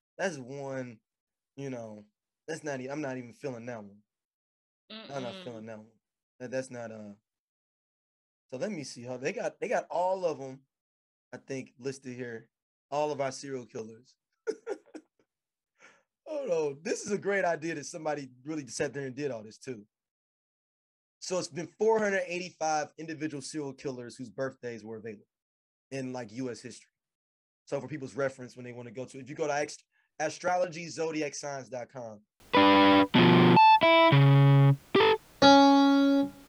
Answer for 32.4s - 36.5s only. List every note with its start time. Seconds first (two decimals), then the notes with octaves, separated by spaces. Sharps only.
32.55 D4 B4
33.15 B2 F3
33.56 A5
33.83 E4
34.12 C#3
34.96 G4 A4
35.42 C#4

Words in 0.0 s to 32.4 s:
that's one, you know, that's not I'm not even feeling that one. I'm not feeling that one. That, that's not uh so let me see how they got they got all of them, I think, listed here. All of our serial killers. oh no, this is a great idea that somebody really sat there and did all this too. So it's been 485 individual serial killers whose birthdays were available in like US history. So for people's reference when they want to go to, if you go to ast- astrologyzodiacsigns.com,